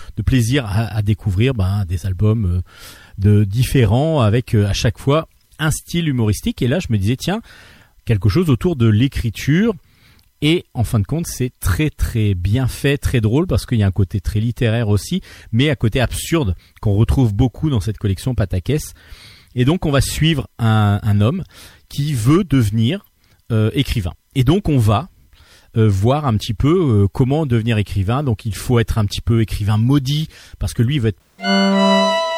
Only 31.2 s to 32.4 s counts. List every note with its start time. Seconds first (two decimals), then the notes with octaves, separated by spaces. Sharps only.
31.41 G3 F5 F#6
31.75 E5 B5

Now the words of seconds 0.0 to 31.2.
de plaisir à, à découvrir ben, des albums euh, de différents avec euh, à chaque fois un style humoristique. Et là, je me disais tiens, quelque chose autour de l'écriture. Et en fin de compte, c'est très très bien fait, très drôle parce qu'il y a un côté très littéraire aussi, mais un côté absurde qu'on retrouve beaucoup dans cette collection Patakès. Et donc, on va suivre un, un homme qui veut devenir euh, écrivain. Et donc, on va euh, voir un petit peu euh, comment devenir écrivain. Donc il faut être un petit peu écrivain maudit parce que lui il va être